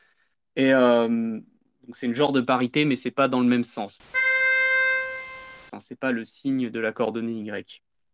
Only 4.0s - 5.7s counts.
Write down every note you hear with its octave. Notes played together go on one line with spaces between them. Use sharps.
C5